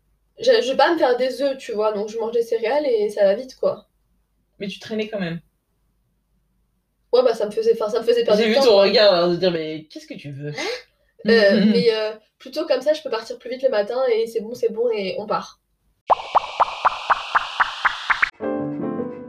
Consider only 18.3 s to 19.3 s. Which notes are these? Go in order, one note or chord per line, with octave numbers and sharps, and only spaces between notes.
A3 D4 G4 C5
D3
F3 A3 C4
B3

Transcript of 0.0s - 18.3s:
je, je vais pas me faire des œufs, tu vois, donc je mange des céréales et ça va vite, quoi. Mais tu traînais quand même. Ouais, bah ça me faisait, enfin, ça me faisait perdre J'ai vu temps. ton regard, alors, de dire, mais qu'est-ce que tu veux? Euh, mais euh, plutôt comme ça, je peux partir plus vite le matin et c'est bon, c'est bon et on part.